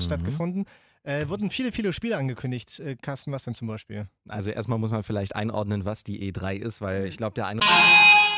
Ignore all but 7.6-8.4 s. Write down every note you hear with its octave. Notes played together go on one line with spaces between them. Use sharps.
G#3
F3
G#4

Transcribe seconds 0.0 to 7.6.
stattgefunden. Äh, wurden viele, viele Spiele angekündigt. Äh, Carsten, was denn zum Beispiel? Also erstmal muss man vielleicht einordnen, was die E3 ist, weil ich glaube, der ein